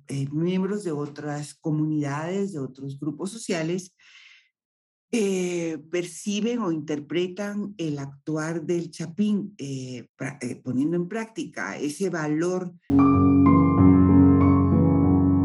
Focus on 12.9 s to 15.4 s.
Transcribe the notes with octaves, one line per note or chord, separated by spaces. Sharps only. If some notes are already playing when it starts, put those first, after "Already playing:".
Already playing: F#2 C#3
D6
F#2
E3 C6
F#2
C#3
F#2 C#6
E3
F#2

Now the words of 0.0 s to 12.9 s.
miembros de otras comunidades, de otros grupos sociales, eh, perciben o interpretan el actuar del chapín, eh, eh, poniendo en práctica ese valor